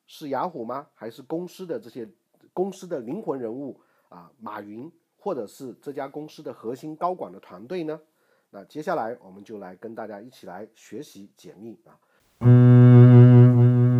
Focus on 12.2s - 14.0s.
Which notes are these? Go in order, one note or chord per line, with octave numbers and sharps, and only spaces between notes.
B2
B2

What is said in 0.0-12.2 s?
是雅虎吗？还是公司的这些公司的灵魂人物啊？马云，或者是这家公司的核心高管的团队呢？那接下来我们就来跟大家一起来学习解密啊！